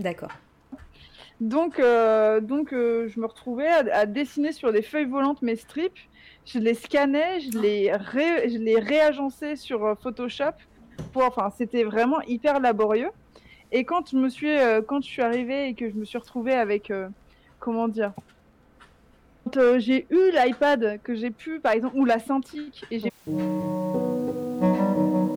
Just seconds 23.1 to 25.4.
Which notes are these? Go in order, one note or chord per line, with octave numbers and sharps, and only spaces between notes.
D#3 F#3
D#3
B3
B3
F#3 D#4
G3
D#3 F#3
F#3